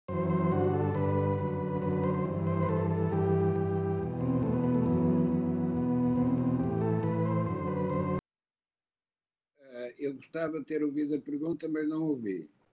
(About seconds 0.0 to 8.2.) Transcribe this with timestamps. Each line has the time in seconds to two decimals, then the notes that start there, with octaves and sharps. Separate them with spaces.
0.08 F#2 E3 C5
0.30 C5
0.51 G2 D3 F#4
0.73 A4
0.95 G2 D3 B4
1.39 F#2 D3
1.82 F#2 D3 B4
1.93 B4
2.04 C5
2.14 C5
2.25 G2 E3
2.47 C5
2.63 B4
2.69 G2 E3 A4
2.90 A4
3.12 G2 E3 G4
3.56 G2 E3
3.99 E2 B2
4.21 C4
4.42 E2 B2 A3
4.53 B3
4.64 B3
4.74 A3
4.86 F#2 E3 B3
5.29 F#2 E3
5.73 E2 B2
6.16 E2 B2 C4
6.38 C4
6.59 A2 E3 G4
6.81 A4
7.03 A2 E3 B4
7.25 C5
7.46 F#2 D3 C5
7.68 B4
7.90 F#2 D3 C5